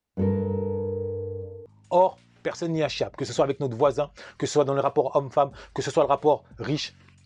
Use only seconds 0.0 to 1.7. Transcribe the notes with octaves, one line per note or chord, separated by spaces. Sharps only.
G2 A4 A#4